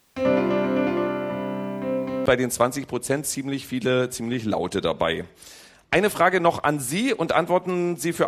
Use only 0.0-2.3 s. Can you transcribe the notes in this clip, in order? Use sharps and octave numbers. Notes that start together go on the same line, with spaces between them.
C4
C3 G3 D4
F4
D4
C4
D4
F4
D4
C3 G3
C4
C4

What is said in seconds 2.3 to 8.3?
bei den 20 Prozent ziemlich viele, ziemlich laute dabei. Eine Frage noch an Sie und antworten Sie für